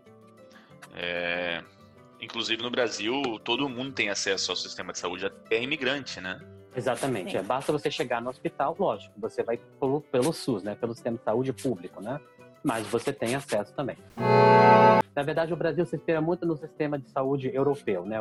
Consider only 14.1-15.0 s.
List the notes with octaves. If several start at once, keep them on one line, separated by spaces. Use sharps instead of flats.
B2 F#3 A3 G#4